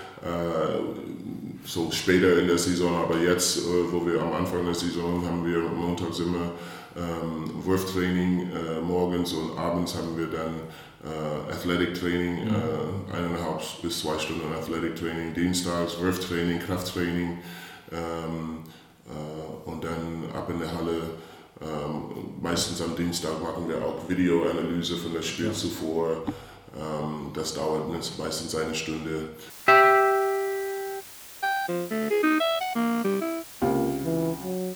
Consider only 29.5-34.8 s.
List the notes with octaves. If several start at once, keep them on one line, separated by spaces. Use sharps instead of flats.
G4 E5
G5
F3
A3
G#4
D#4
E5
F#5
A#3
G3
E4
C#2 C3 A#3 F4
E3
F#3